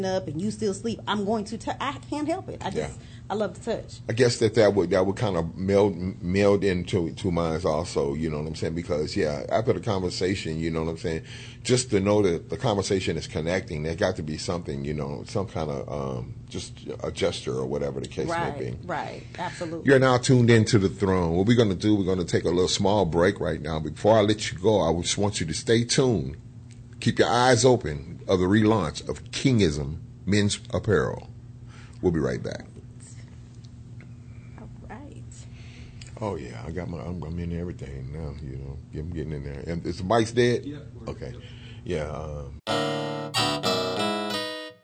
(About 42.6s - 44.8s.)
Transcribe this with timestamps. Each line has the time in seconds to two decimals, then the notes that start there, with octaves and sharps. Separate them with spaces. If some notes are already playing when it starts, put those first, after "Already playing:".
42.67 A2 D3 A#3
43.34 D2 B3 E5 G5 A#5 C#6
43.64 B1 F#2 D5 E5
43.97 G#2 E4
44.30 D#4 B4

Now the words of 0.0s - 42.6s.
up and you still sleep. I'm going to. I can't help it. I just Yeah. I love the touch. I guess that that would that would kind of meld meld into two minds also. You know what I'm saying? Because yeah, after the conversation, you know what I'm saying. Just to know that the conversation is connecting, there got to be something, you know, some kind of um, just a gesture or whatever the case Right, may be. right, absolutely. You're now tuned into the throne. What we're going to do, we're going to take a little small break right now. Before I let you go, I just want you to stay tuned. Keep your eyes open of the relaunch of Kingism Men's Apparel. We'll be right back. All right. Oh yeah, I got my. I'm, I'm in everything now. You know, I'm getting in there. And is the mic's dead? Yeah, Okay. yep. Yeah, um,